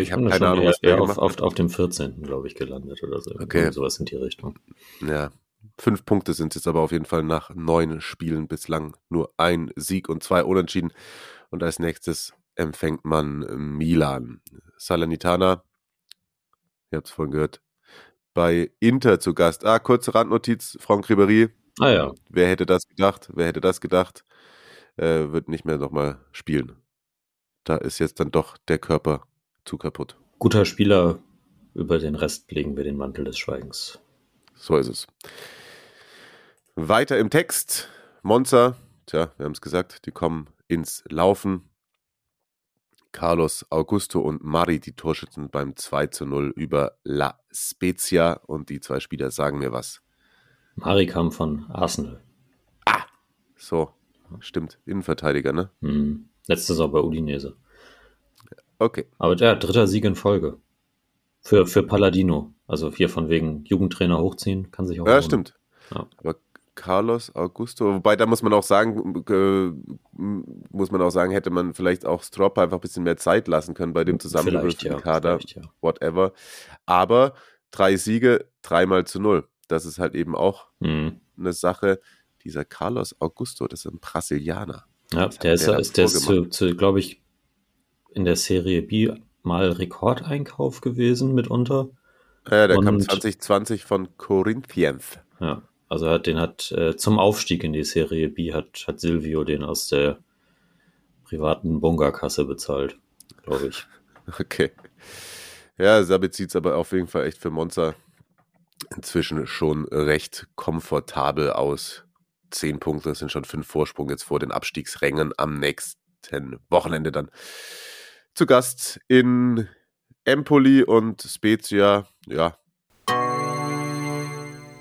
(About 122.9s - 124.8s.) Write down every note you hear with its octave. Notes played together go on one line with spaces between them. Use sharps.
B2 D3 D#5 C6 C#6 C7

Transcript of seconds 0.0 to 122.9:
Ich, Ich hab bin da keine schon Ahnung, eher, eher auf, auf, auf dem 14. glaube ich, gelandet oder so. Okay. Sowas in die Richtung. Ja, fünf Punkte sind jetzt aber auf jeden Fall nach neun Spielen bislang. Nur ein Sieg und zwei Unentschieden. Und als nächstes empfängt man Milan. Salernitana, ihr habt es vorhin gehört, bei Inter zu Gast. Ah, kurze Randnotiz, Franck Ribéry. Ah ja, Wer hätte das gedacht? Wer hätte das gedacht? Äh, wird nicht mehr nochmal spielen. Da ist jetzt dann doch der Körper zu kaputt. guter Spieler. Über den Rest legen wir den Mantel des Schweigens. So ist es. Weiter im Text. Monza, tja, wir haben es gesagt, die kommen ins Laufen. Carlos Augusto und Mari, die Torschützen beim 2 zu 0 über La Spezia. Und die zwei Spieler sagen mir was. Mari kam von Arsenal. So, stimmt. Innenverteidiger, ne? Hm. Letzte Saison bei Udinese. Okay. Aber ja, dritter Sieg in Folge. Für, für Palladino. Also hier von wegen Jugendtrainer hochziehen, kann sich auch Ja, lohnen. stimmt. Ja. Aber Carlos Augusto, wobei da muss man auch sagen, äh, muss man auch sagen, hätte man vielleicht auch Strop einfach ein bisschen mehr Zeit lassen können bei dem zusammengewürfelten ja. Kader. Ja. whatever. Aber drei Siege, dreimal zu null. Das ist halt eben auch Hm. eine Sache. Dieser Carlos Augusto, das ist ein Brasilianer. Ja, der ist, der ist, der ist zu, zu glaube ich, in der Serie B mal Rekordeinkauf gewesen mitunter. Ja, der kam Und- 2020 von Corinthians. Ja, also hat, den hat äh, zum Aufstieg in die Serie B hat, hat Silvio den aus der privaten Bunga-Kasse bezahlt, glaube ich. Okay. Ja, damit sieht es aber auf jeden Fall echt für Monza inzwischen schon recht komfortabel aus. Zehn Punkte das sind schon fünf Vorsprung jetzt vor den Abstiegsrängen am nächsten Wochenende dann. Zu Gast in Empoli und Spezia, ja,